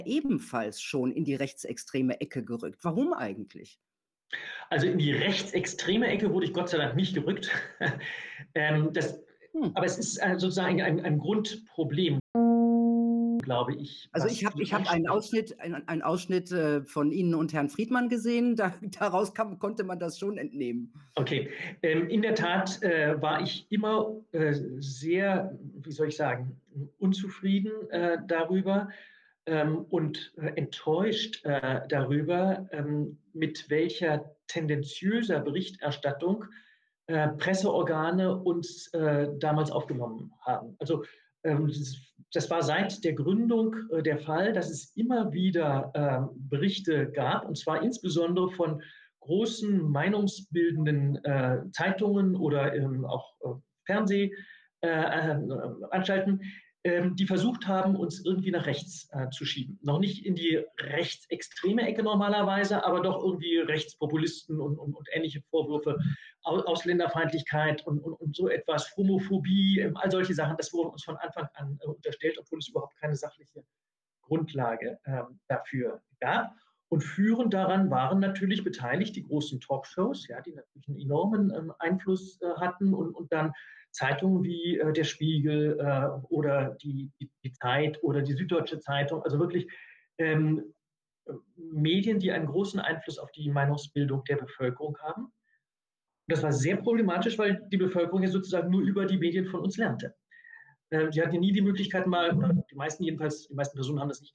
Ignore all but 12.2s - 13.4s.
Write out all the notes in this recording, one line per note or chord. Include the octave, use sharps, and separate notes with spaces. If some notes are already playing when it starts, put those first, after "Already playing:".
A#3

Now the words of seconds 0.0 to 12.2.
ebenfalls schon in die rechtsextreme Ecke gerückt. Warum eigentlich? Also in die rechtsextreme Ecke wurde ich Gott sei Dank nicht gerückt. ähm, das, hm. Aber es ist äh, sozusagen ein, ein, Grundproblem,